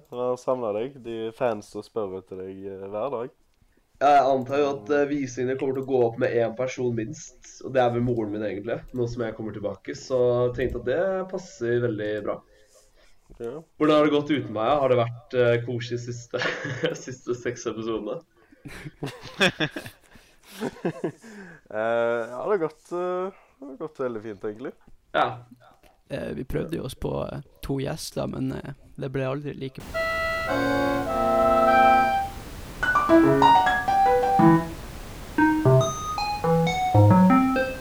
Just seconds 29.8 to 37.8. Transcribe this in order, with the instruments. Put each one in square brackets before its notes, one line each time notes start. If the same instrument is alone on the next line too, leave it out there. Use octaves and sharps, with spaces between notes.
[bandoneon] E5 F6
[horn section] A#2 C#4 [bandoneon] C5 F#5
[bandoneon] F2 C4 [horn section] A#3 E5
[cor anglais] G5
[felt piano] F#6
D6
E4
C#3
A#5
F#5
G#6
G5
B4
G5
E3
[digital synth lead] D#4
C3
D#6
G#5
E3
F#5
G#2
F#3
C4
C5